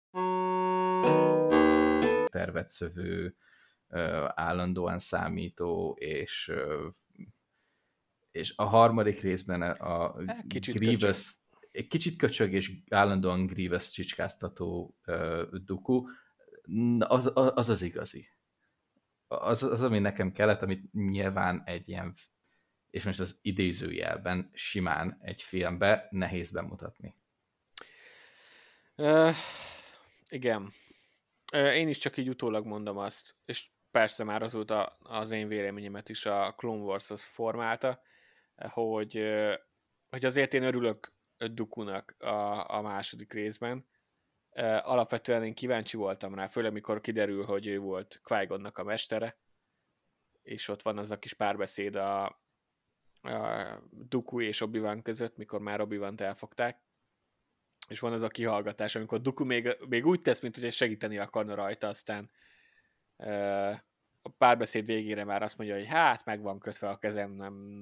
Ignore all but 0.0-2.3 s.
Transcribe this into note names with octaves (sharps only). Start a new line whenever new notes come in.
F#3
D#3 B3
D#2
B3 A4